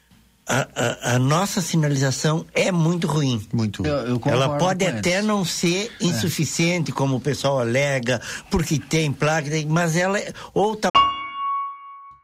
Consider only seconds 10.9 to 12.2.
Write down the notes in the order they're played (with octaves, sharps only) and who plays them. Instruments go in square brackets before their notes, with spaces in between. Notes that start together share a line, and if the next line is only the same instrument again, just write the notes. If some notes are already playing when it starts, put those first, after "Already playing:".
[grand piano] C#6 F7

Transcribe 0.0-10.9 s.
A, a, a nossa sinalização é muito ruim. Muito Eu- eu concordo Ela pode com até eles. não ser insuficiente, como o pessoal alega, porque tem placa, mas ela é, ou tá